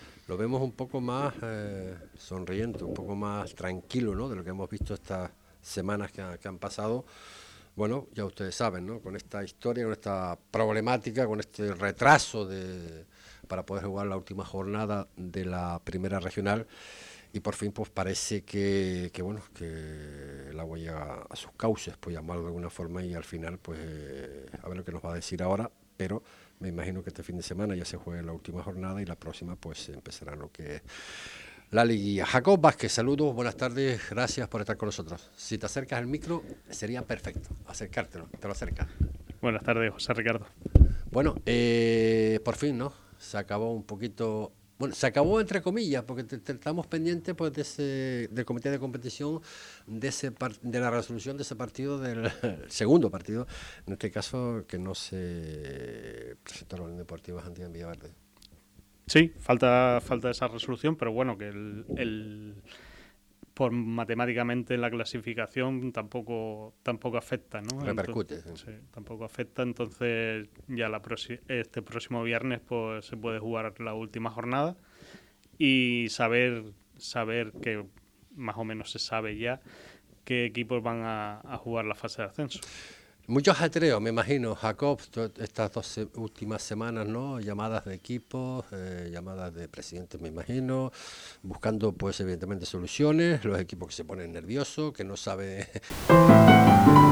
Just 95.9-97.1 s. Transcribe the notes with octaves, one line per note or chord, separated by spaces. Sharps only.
E3 C5
A2 E5
A2 F#5
G2 G5
D3
B5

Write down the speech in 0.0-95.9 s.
...lo vemos un poco más eh, sonriente... ...un poco más tranquilo, ¿no? ...de lo que hemos visto estas semanas que han pasado bueno, ya ustedes saben, ¿no? Con esta historia, con esta problemática, con este retraso de, para poder jugar la última jornada de la primera regional y por fin pues parece que, bueno que el agua llega a sus cauces pues llamarlo de alguna forma y al final pues a ver lo que nos va a decir ahora pero me imagino que este fin de semana ya se juegue la última jornada y la próxima pues empezará lo que la liguilla. Jacob Vázquez, saludos, buenas tardes, gracias por estar con nosotros. Si te acercas al micro, sería perfecto, acercártelo, te lo acercas. Buenas tardes, José Ricardo. Bueno, eh, por fin, ¿no? Se acabó un poquito, bueno, se acabó entre comillas, porque estamos pendientes pues, de ese, del comité de competición, de, ese de la resolución de ese partido, del segundo partido, en este caso, que no se presentó a la Unión Deportiva Antigua en Villaverde. Sí, falta, falta esa resolución, pero bueno, que el, por matemáticamente la clasificación tampoco tampoco afecta, ¿no? Repercute. sí, tampoco afecta, entonces ya la este próximo viernes pues se puede jugar la última jornada y saber saber que más o menos se sabe ya qué equipos van a jugar la fase de ascenso. Muchos ajetreos, me imagino, Jacob, estas dos últimas semanas, ¿no? Llamadas de equipos, eh, llamadas de presidentes, me imagino, buscando, pues, evidentemente, soluciones, los equipos que se ponen nerviosos, que no saben